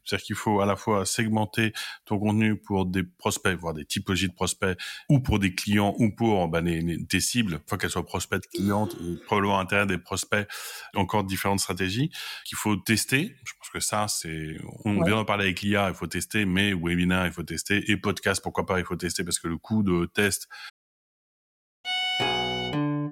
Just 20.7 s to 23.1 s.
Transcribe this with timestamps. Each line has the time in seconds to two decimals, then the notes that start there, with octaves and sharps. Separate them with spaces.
21.86 F#5
22.20 B1 G#4
22.73 D3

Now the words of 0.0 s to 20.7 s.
C'est-à-dire qu'il faut à la fois segmenter ton contenu pour des prospects, voire des typologies de prospects, ou pour des clients, ou pour bah, tes cibles, faut qu'elles soient prospects, clientes, et probablement intérêt des prospects, encore différentes stratégies qu'il faut tester. Que ça, c'est, on vient d'en parler avec l'IA, il faut tester, mais webinar, il faut tester, et podcast, pourquoi pas, il faut tester parce que le coût de test